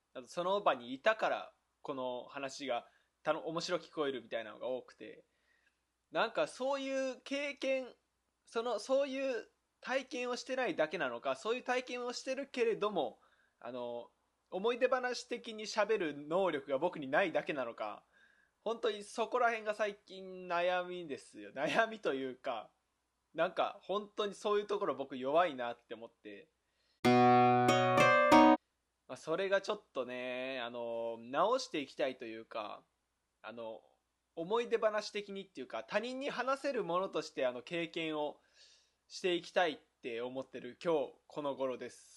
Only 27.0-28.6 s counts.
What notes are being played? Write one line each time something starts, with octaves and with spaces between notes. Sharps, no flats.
B2
C#5 D#5
C5 D5
B3 D#4 C#5